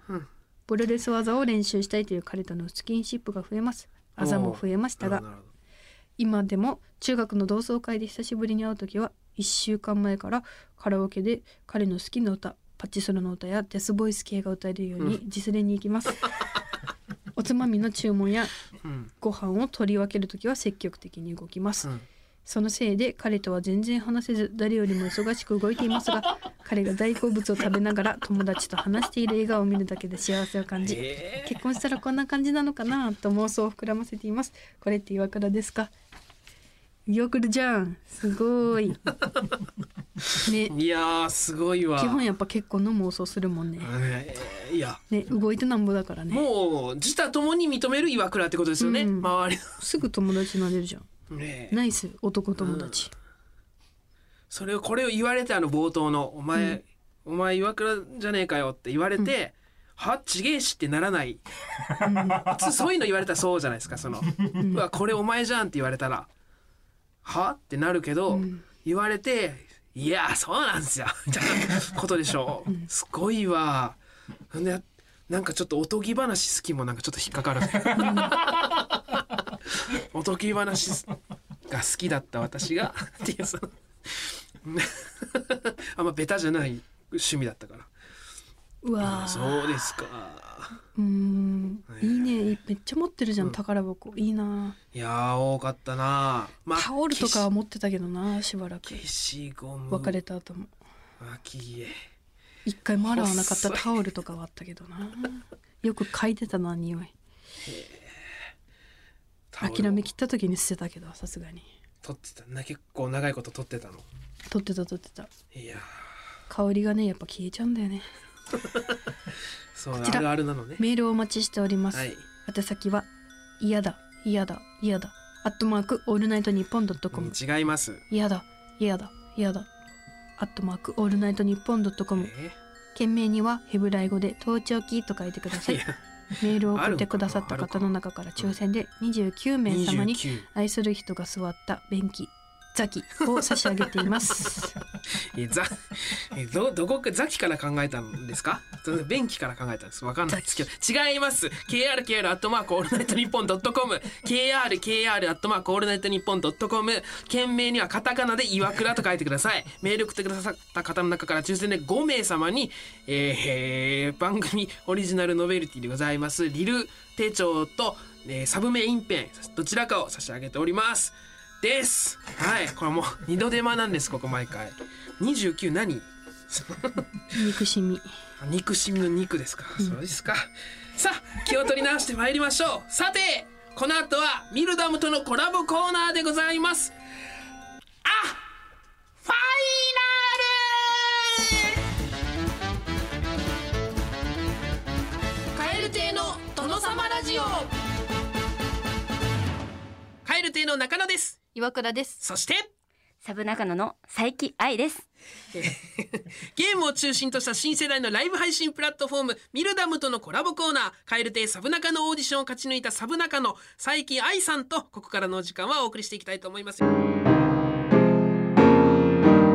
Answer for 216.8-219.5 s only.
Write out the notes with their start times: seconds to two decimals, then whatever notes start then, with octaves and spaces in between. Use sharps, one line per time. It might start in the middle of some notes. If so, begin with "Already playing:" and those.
Already playing: G2 D#3 G#3 C#4
217.26 C#2 C3 D#3
217.91 C3 F3 G#3
218.57 F2 C#3 F3 A#3
219.23 G2 D#3 G3 A#3 D#4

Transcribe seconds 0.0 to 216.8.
うんプロレス技を練習したいという彼とのスキンシップが増えます。あざも増えましたが、今でも中学の同窓会で久しぶりに会う時は1週間前から カラオケで彼の好きな歌パチソロの歌やデスボイス系が歌えるように実練に行きます、おつまみの注文やうん。ご飯を取り分ける時は積極的に動きます、うん。そのせいで彼とは全然話せず誰よりも忙しく動いていますが 彼が大好物を食べながら友達と話している笑顔を見るだけで幸せを感じ、えー。結婚したらこんな感じなのかなと妄想を膨らませています。これって岩倉ですか？岩倉じゃん。すごい。ね。いやーすごいわ。基本やっぱ結婚の妄想するもんね。えーいや。ね動いてなんぼだからね。もう自他ともに認める岩倉ってことですよね、うん。周りすぐ友達になれるじゃん。のねえ。ナイス。男友達、それをこれを言われてあの冒頭の「お前、お前岩倉じゃねえかよ」って言われて「はちげえし」ってならない、普通そういうの言われたらそうじゃないですかその「うわこれお前じゃん」って言われたら「は?」ってなるけど、言われて「いやそうなんすよ」 みたいなことでしょ。う、すごいわ。ほんでなんかちょっとおとぎ話好きもなんかちょっと引っかかる。おとぎ話が好きだった私が。っていうそのあんまベタじゃない趣味だったからうわー。そうですか。うーん。いいね。めっちゃ持ってるじゃん、宝箱。いいな。いやー多かったな。まあタオルとかは持ってたけどなしばらく。消しゴム。別れた後も。脇毛一回も洗わなかったタオルとかはあったけどな。よく嗅いでたな匂い。諦めきった時に捨てたけどさすがに。取ってた。な結構長いこと取ってたの。取ってた取ってた。いやー。香りがねやっぱ消えちゃうんだよねそうちら。あるあるなのね。メールをお待ちしております、はい。宛先は嫌だ嫌だ嫌だ。アットマークオールナイトニッポンドットコム。違います。嫌だ嫌だ嫌だ。アットマークオールナイトニッポンドットコム。え件名にはヘブライ語で盗聴器と書いてください。メールを送ってくださった方の中から抽選で29名様に29愛する人が座った便器 ザキを差し上げています。えザえどどこかザキから考えたんですか？便器から考えたんです。わかんないです。けど違います。KRKR アットマークオールナイトニッポンドットコム。KRKR アットマークオールナイトニッポンドットコム。件名にはカタカナで岩倉と書いてください。メール送ってくださった方の中から抽選で5名様に、えー番組オリジナルノベルティでございます。リル手帳と、えーサブメインペンどちらかを差し上げておりますです。はい。これもう二度手間なんですここ毎回。29何？憎しみ。憎しみの肉ですか、そうですか。さあ気を取り直して参りましょう。さてこの後はミルダムとのコラボコーナーでございます。あファカエル亭の殿様ラジオ！カエル亭の中野です岩倉ですそしてサブ中野の佐伯愛です。ゲームを中心とした新世代のライブ配信プラットフォーム、ミルダムとのコラボコーナー、カエル亭サブナカのオーディションを勝ち抜いたサブナカの佐伯愛さんと、ここからのお時間はお送りしていきたいと思います。